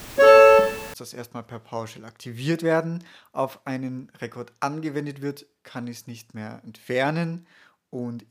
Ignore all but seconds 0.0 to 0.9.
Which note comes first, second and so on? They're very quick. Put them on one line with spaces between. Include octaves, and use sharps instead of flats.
C#5 A4 A5